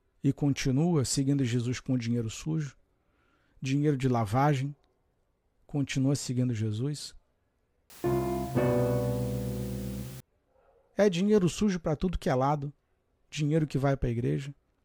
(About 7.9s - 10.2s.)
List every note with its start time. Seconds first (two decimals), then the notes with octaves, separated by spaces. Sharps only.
8.04 C2 F4
8.55 C2 B2 B3 F#4 D5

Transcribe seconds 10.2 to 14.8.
É dinheiro sujo para tudo que é lado, dinheiro que vai para a igreja